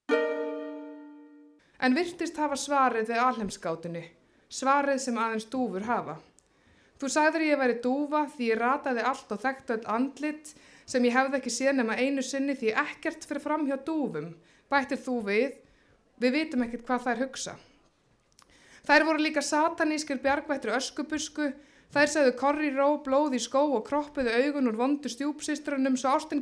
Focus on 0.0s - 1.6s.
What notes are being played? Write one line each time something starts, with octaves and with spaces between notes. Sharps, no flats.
D4 A#4 D#5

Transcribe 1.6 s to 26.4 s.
en virtist hafa svarið við alheimskátunni, svarið sem aðeins dúfur hafa. Þú sagðir ég væri dúfa því ég rataði allt og þekkti öll andlit sem ég hefði ekki séð nema einu sinni því ekkert fyrir fram hjá dúfum, bættir þú við, við vitum ekkert hvað það er hugsa. Þær voru líka satanískir bjargvættur öskubusku, þær segðu korri ró, blóð í skó og kroppuðu augun úr vondu stjúpsistrunum svo ástin